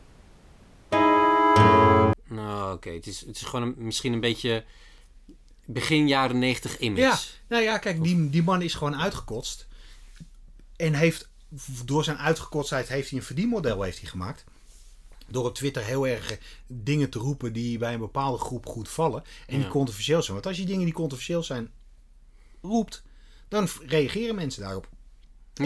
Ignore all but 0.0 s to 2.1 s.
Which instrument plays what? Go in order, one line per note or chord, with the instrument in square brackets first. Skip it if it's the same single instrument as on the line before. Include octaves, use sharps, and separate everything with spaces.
[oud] D#4 [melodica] E4 G#4
[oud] F#2 A2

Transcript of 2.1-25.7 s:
Nou, oké. Het, is, het is gewoon een- misschien een beetje begin jaren 90 image. Ja, nou ja, kijk, die, die man is gewoon uitgekotst. En heeft, door zijn uitgekotstheid heeft hij een verdienmodel heeft hij gemaakt. Door op Twitter heel erg dingen te roepen die bij een bepaalde groep goed vallen. En die controversieel zijn. Want als je dingen die controversieel zijn roept, dan reageren mensen daarop. Ja.